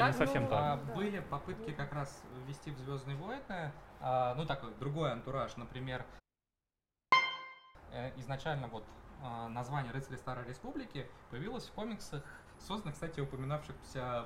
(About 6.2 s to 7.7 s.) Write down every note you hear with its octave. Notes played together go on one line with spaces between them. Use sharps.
C6